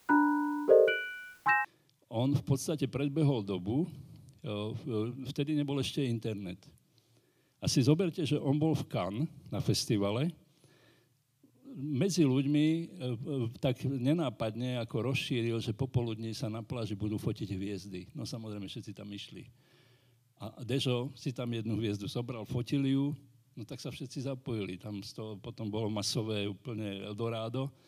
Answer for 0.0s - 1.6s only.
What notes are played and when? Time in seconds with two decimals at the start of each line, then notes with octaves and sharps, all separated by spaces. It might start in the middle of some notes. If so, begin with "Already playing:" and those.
0.09 D4 A#5 B5 F#6
0.68 G4 A4 A#4 C5 D5 D#5
0.88 F#6 D7 F#7
1.46 G#5 C6 E6 G6 A#6 E7